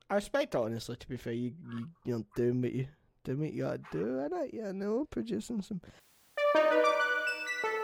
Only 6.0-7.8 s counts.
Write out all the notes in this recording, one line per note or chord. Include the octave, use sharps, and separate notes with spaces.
D5
D#4
B4
D6
F#6
E7
B6
A4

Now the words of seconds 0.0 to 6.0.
I respect it, honestly. To be fair, you you you know doing what you doing what you gotta do, innit? You know, producing some